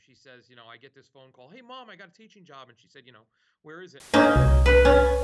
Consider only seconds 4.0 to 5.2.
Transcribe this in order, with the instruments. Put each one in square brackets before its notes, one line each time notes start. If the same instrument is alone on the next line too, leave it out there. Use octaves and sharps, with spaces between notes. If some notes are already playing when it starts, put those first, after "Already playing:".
[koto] A#3 C#4 D#4
[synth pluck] C2
[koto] B4
C#4